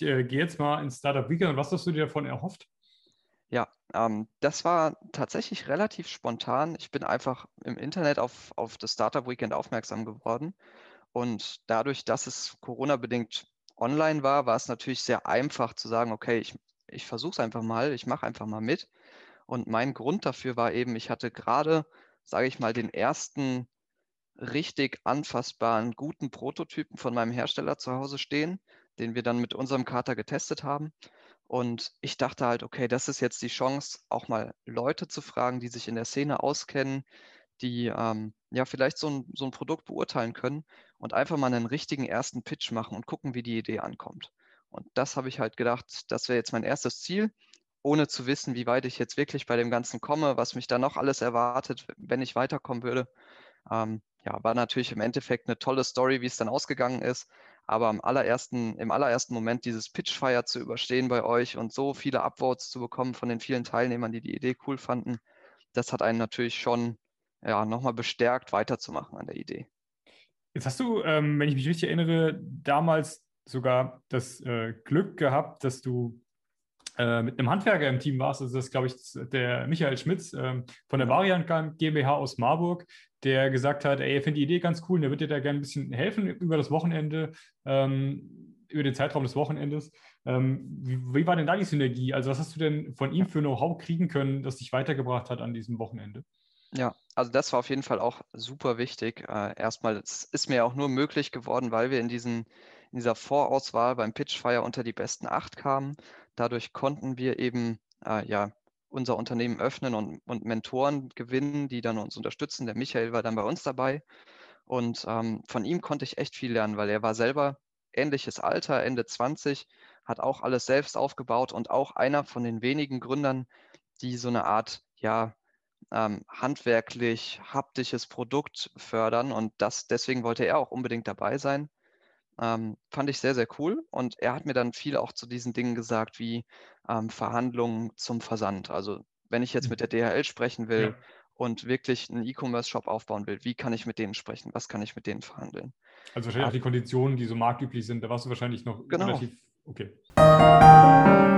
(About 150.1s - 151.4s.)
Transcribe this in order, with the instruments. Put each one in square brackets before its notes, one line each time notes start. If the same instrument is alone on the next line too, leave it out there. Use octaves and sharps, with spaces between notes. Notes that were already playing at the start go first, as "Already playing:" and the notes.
[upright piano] D#3 [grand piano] D#5
[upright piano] D#3 [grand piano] F5
[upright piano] D#3 [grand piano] G5
[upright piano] C#4
G3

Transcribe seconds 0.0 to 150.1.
äh, gehe jetzt mal ins Startup Weekend und was hast du dir davon erhofft? Ja, ähm, das war tatsächlich relativ spontan. Ich bin einfach im Internet auf, auf das Startup Weekend aufmerksam geworden. Und dadurch, dass es Corona-bedingt online war, war es natürlich sehr einfach zu sagen, okay, ich, ich versuche es einfach mal, ich mache einfach mal mit. Und mein Grund dafür war eben, ich hatte gerade, sage ich mal, den ersten richtig anfassbaren, guten Prototypen von meinem Hersteller zu Hause stehen, den wir dann mit unserem Kater getestet haben. Und ich dachte halt, okay, das ist jetzt die Chance, auch mal Leute zu fragen, die sich in der Szene auskennen, die ähm, ja vielleicht so ein, so ein Produkt beurteilen können und einfach mal einen richtigen ersten Pitch machen und gucken, wie die Idee ankommt. Und das habe ich halt gedacht, das wäre jetzt mein erstes Ziel ohne zu wissen, wie weit ich jetzt wirklich bei dem Ganzen komme, was mich da noch alles erwartet, wenn ich weiterkommen würde. Ähm, ja, war natürlich im Endeffekt eine tolle Story, wie es dann ausgegangen ist. Aber am allerersten, im allerersten Moment dieses Pitchfire zu überstehen bei euch und so viele Upvotes zu bekommen von den vielen Teilnehmern, die die Idee cool fanden, das hat einen natürlich schon ja, nochmal bestärkt, weiterzumachen an der Idee. Jetzt hast du, ähm, wenn ich mich richtig erinnere, damals sogar das äh, Glück gehabt, dass du äh, mit einem Handwerker im Team warst. Also das ist, glaube ich, der Michael Schmitz äh, von der Variant GmbH aus Marburg, der gesagt hat, ey, er findet die Idee ganz cool und der wird dir da gerne ein bisschen helfen über das Wochenende, ähm, über den Zeitraum des Wochenendes. Ähm, wie, wie war denn da die Synergie? Also was hast du denn von ihm für Know-how kriegen können, das dich weitergebracht hat an diesem Wochenende? Ja, also das war auf jeden Fall auch super wichtig. Äh, erstmal, es ist mir auch nur möglich geworden, weil wir in, diesen, in dieser Vorauswahl beim Pitchfire unter die besten acht kamen. Dadurch konnten wir eben äh, ja unser Unternehmen öffnen und, und Mentoren gewinnen, die dann uns unterstützen. Der Michael war dann bei uns dabei. Und ähm, von ihm konnte ich echt viel lernen, weil er war selber ähnliches Alter, Ende 20, hat auch alles selbst aufgebaut und auch einer von den wenigen Gründern, die so eine Art, ja, ähm, handwerklich, haptisches Produkt fördern. Und das, deswegen wollte er auch unbedingt dabei sein. Ähm, fand ich sehr, sehr cool. Und er hat mir dann viel auch zu diesen Dingen gesagt, wie ähm, Verhandlungen zum Versand. Also wenn ich jetzt mhm. mit der DHL sprechen will ja. und wirklich einen E-Commerce-Shop aufbauen will, wie kann ich mit denen sprechen? Was kann ich mit denen verhandeln? Also wahrscheinlich auch die Konditionen, die so marktüblich sind, da warst du wahrscheinlich noch genau. relativ Okay.